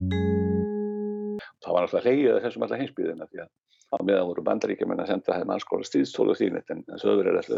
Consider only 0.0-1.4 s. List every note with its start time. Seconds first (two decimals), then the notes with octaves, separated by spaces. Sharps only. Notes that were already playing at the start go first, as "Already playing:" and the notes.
Already playing: F#2
0.11 G#3 G#4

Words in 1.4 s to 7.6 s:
Það var náttúrulega hleyið þessum alla heimsbyðina því að á meðan voru bandaríkjumenn að senda þeim anskóla stíðstólu og þínit en þauður er alltaf